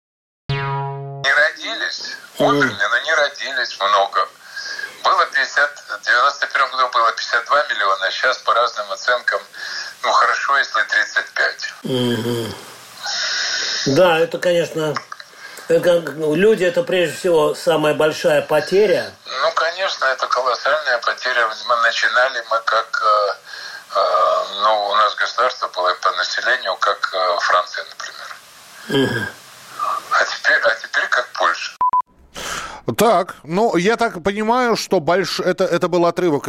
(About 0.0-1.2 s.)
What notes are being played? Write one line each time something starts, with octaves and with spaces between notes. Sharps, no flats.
C#3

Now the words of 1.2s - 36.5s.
не родились умерли, но не родились много. Было 50, в 91 году было 52 миллиона, а сейчас по разным оценкам, ну хорошо, если 35. Угу. Да, это, конечно, это, ну, люди это прежде всего самая большая потеря. Ну, конечно, это колоссальная потеря. Мы начинали мы как, э, э, ну, у нас государство было по населению, как э, Франция, например. Угу. А теперь, а теперь как Польша. Так, ну, я так понимаю, что больш... это, это был отрывок